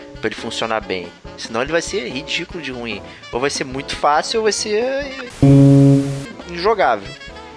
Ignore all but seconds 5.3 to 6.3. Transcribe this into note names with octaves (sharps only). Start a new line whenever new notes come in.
C#3